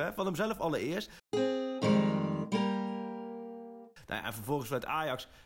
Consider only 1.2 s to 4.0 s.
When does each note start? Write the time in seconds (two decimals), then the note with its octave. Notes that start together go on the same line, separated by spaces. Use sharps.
1.33 C4 G#4
1.82 F2 D#3 G3 G#3 A#4
2.52 G3 A#3 A#4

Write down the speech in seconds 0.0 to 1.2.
hè? Van hemzelf allereerst.